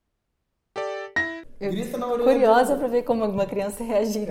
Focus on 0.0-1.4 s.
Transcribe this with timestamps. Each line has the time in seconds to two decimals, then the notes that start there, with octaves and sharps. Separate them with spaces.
0.76 G4 A4 D5
1.16 E4 A#6